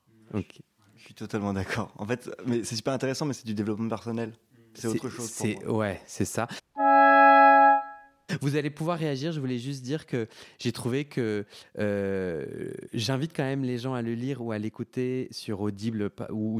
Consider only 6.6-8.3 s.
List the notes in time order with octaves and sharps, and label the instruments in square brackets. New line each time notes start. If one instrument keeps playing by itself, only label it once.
[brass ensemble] C#4 E5 G#5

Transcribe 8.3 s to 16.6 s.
Vous allez pouvoir réagir. Je voulais juste dire que j'ai trouvé que euh, j'invite quand même les gens à le lire ou à l'écouter sur Audible ou